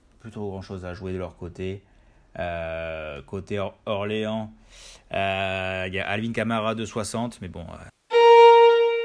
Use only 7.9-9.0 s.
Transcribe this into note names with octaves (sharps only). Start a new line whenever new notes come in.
A#4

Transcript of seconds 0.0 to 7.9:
plus trop grand chose à jouer de leur côté. Euh, côté Orléans, euh, il y a Alvin Kamara de 60, mais bon,